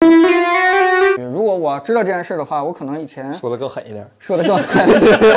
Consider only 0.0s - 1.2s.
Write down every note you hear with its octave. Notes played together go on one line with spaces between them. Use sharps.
E4
F#4
F4
F#4
G4
F#4
G4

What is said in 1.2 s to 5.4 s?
如果我知道这件事的话，我可能以前说的更狠一点，说的更狠，